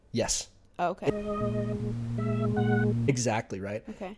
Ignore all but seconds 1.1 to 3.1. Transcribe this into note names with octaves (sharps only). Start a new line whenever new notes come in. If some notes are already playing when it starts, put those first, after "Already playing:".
Already playing: G#3 D#5
A#2
A#2
G#3 E5
A#2 F#5